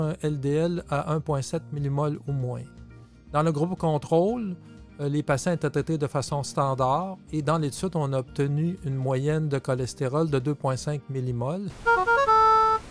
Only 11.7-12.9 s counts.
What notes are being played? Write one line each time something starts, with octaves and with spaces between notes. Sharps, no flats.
A#4
F#4
A#4
C#5
A4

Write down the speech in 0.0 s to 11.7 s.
un LDL à 1,7 mmol ou moins. Dans le groupe contrôle, euh, les patients étaient traités de façon standard et dans l'étude, on a obtenu une moyenne de cholestérol de 2,5 mmol,